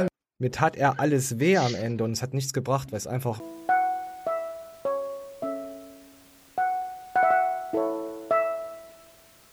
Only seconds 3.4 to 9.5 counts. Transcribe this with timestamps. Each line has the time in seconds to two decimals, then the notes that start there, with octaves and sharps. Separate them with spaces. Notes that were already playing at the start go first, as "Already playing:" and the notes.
Already playing: E4 B4
3.69 F#5
4.27 E5
4.85 C#5
5.42 C#4 A4 C#5 E5
6.58 F#5
7.16 F#5
7.23 E5
7.30 F#5
7.73 E4 A4 C#5
8.31 E5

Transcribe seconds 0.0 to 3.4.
Mir tat er alles weh am Ende und es hat nichts gebracht, weil es einfach